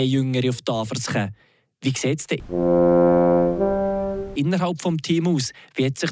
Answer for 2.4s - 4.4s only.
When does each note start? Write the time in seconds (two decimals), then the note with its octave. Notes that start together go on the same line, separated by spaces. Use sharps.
2.51 F2
3.59 G3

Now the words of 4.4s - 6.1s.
innerhalb des Teams aus? Wie hat sich